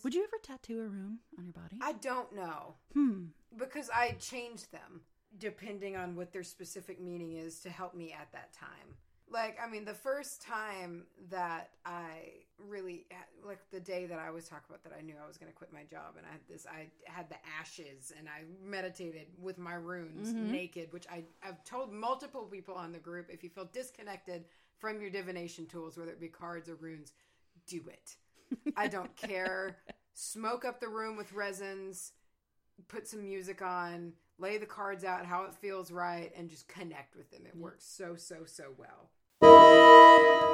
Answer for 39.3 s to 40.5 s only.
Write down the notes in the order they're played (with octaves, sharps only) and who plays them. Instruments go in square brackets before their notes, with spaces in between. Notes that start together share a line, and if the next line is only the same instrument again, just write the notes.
[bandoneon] E4 D#5 B5 [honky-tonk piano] A#4